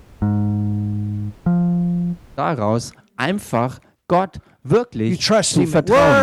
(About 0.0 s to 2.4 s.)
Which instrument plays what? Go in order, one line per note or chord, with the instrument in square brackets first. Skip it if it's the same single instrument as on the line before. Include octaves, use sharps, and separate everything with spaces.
[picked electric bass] G#2
F3